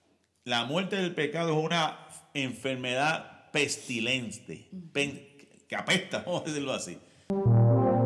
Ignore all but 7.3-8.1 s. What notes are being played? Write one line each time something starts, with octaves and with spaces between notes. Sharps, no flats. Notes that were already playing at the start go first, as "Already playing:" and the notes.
Already playing: G3
A#2
C4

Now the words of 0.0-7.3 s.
la muerte del pecado es una enfermedad pestilente, que apesta, vamos a decirlo así.